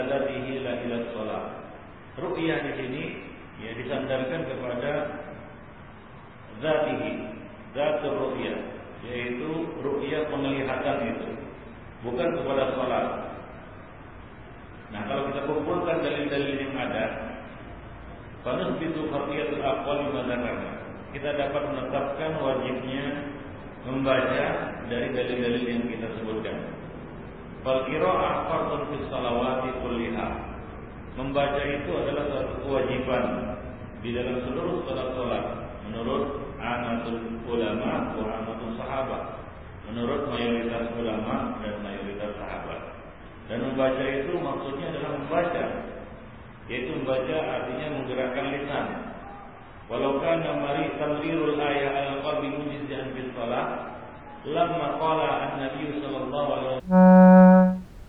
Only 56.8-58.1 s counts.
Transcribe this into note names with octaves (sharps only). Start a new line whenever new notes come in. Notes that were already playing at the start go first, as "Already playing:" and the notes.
F#3